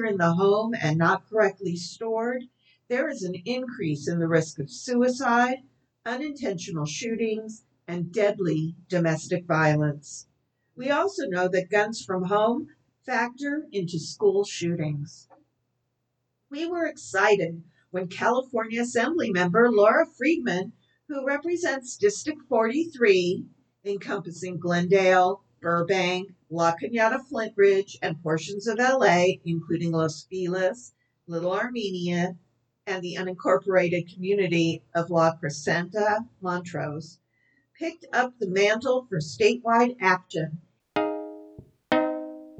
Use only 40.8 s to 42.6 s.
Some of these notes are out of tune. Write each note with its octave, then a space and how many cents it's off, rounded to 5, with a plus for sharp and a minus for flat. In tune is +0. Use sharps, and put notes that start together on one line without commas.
D#4 +0 G#4 +0 F5 +0
C4 -30 D#4 +0 D#5 +45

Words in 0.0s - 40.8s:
in the home and not correctly stored, there is an increase in the risk of suicide, unintentional shootings, and deadly domestic violence. We also know that guns from home factor into school shootings. We were excited when California Assembly member Laura Friedman, who represents District 43, encompassing Glendale, Burbank, La Cañada Flintridge, and portions of LA, including Los Feliz, Little Armenia, and the unincorporated community of La Crescenta, Montrose, picked up the mantle for statewide action